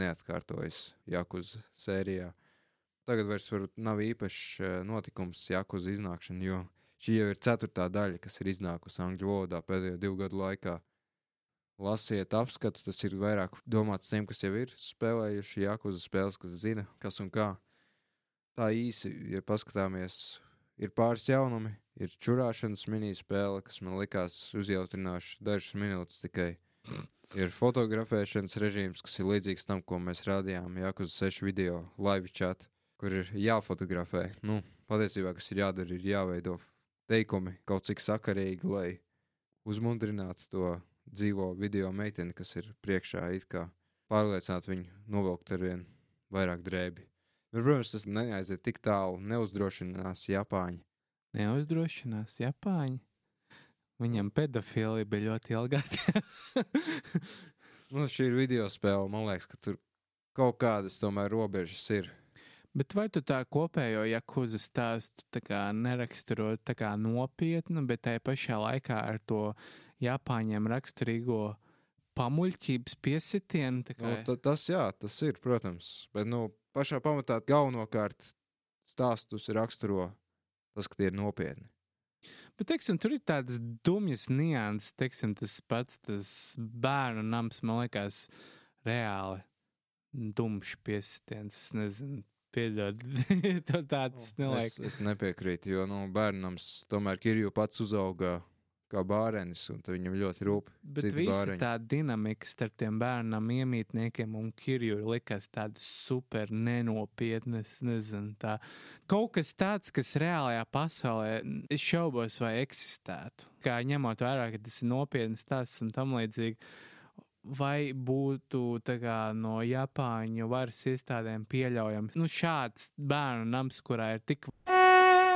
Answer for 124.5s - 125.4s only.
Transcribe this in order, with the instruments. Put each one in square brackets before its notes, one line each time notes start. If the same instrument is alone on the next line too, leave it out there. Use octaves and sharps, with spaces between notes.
[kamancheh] F#4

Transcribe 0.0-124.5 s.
neatkārtojas Jakuz sērijā. Tagad vairs varbūt nav īpašs eh, notikums Jakuz iznākšana, jo šī jau ir ceturtā daļa, kas ir iznākusi angļu valodā pēdējo divu gadu laikā lasiet apskatu. Tas ir vairāk domāts tiem, kas jau ir spēlējuši Jakuza spēles, kas zina, kas un kā. Tā īsi, ja paskatāmies, ir pāris jaunumi. Ir čurāšanas mini-spēle, kas man likās uzjautrināša dažas minūtes tikai. Ir fotografēšanas režīms, kas ir līdzīgs tam, ko mēs rādījām Jakuza 6 video live chat, kur ir jāfotografē. Nu, patiesībā, kas ir jādara, ir jāveido teikumi kaut cik sakarīgi, lai uzmundrinātu to dzīvo video meiteni, kas ir priekšā, it kā pārliecināt viņu novilkt ar vien vairāk drēbi. Bet, protams, tas neaiziet tik tālu, neuzdrošinās Japāņi. Neuzdrošinās Japāņi. Viņam pedofili bija ļoti ilgāki. nu, šī ir video spēle. Man liekas, ka tur kaut kādas tomēr robežas ir. Bet vai tu tā kopējo jakuza stāstu neraksturo nopietnu, bet tajā pašā laikā ar to Japāņiem raksturīgo pamuļķības piesitienu? Kā... Nu, tas, jā, tas ir, protams. Bet, nu, pašā pamatā galvenokārt stāstus raksturo tas, ka tie ir nopietni. Bet, teiksim, tur ir tādas dumjas nianses, teiksim, tas pats tas bērnu nams, man liekas, reāli dumšs piesitiens. Es nezinu, Piedod, tev tāds neliekas. Es, es nepiekrītu, jo nu, bērnams tomēr Kirju pats uzauga kā bārenis, un viņam ļoti rūp. Bet visa tā dinamika starp tiem bērnam, iemītniekiem un Kirju likās tāda super nenopietna. Nezinu, tā kaut kas tāds, kas reālajā pasaulē, es šaubos, vai eksistētu. Kā ņemot vērā, ka tas ir nopietns stāsts un tam līdzīgi vai būtu kā, no Japāņu varas iestādēm pieļaujams nu, šāds bērnu nams, kurā ir tik